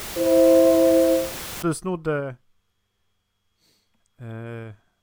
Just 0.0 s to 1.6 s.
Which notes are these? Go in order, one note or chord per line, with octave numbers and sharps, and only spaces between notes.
E4 C5